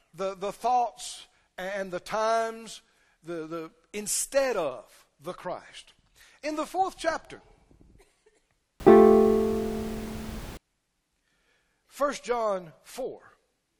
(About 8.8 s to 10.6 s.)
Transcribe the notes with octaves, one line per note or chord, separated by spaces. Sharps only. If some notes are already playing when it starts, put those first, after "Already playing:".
A3 F4 G4